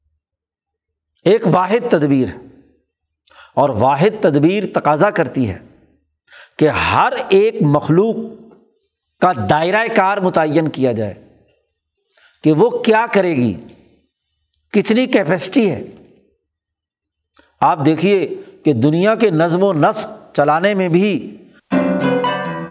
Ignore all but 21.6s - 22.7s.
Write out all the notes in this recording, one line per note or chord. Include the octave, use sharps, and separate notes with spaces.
G2 F#3 C4 D4 F4 E5
C#3 F#3 C4 G#4 B4
C5 D5 F#5 B5
E2